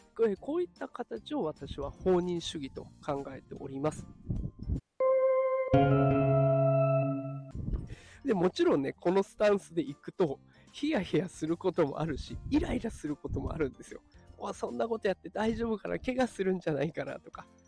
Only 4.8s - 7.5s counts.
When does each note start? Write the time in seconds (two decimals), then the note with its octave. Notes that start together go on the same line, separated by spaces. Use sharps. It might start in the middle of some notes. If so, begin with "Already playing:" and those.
5.00 C5
5.74 C#3 F5
5.91 E5
6.11 C#3